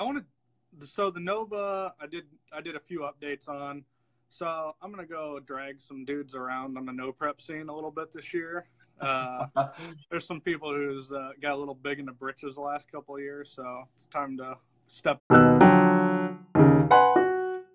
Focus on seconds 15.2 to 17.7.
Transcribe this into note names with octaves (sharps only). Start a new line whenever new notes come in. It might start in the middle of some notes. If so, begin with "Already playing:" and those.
D#2 B2 B3 E6 F#6
D3 F3 F#3 G5
D#2 C#3
B4 F#5 G#5 C6
F#4